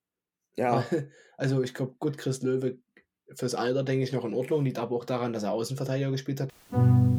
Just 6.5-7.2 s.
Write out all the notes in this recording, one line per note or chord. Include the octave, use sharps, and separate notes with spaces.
G2 B2 B3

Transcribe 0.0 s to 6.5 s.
Ja, Also ich glaube, gut, Chris Löwe fürs Alter denke ich noch in Ordnung. Liegt aber auch daran, dass er Außenverteidiger gespielt hat.